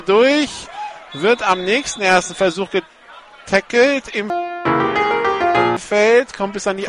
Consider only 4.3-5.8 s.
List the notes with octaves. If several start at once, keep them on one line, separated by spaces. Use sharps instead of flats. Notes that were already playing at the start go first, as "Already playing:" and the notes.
Already playing: F4
C#2 C#3 E3 A#3 E4
G4
G#4
A#4
G4
F4
A#2 F3 G#4